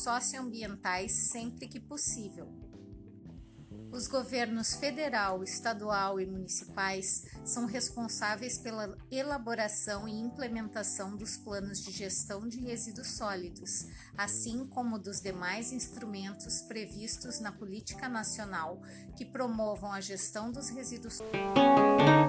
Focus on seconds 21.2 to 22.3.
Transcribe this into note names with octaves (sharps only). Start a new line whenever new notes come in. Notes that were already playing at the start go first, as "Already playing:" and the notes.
Already playing: A3
G3
B3 C#4
G#3
D3 D4
D#4